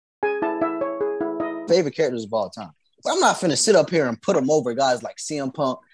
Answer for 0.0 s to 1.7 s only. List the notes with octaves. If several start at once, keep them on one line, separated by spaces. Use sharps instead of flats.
G#4 G#5
E4 A5
E4 E5
C#5
G#4
E4
E4 D#5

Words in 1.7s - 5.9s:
favorite characters of all time. But I'm not finna sit up here and put him over guys like CM Punk,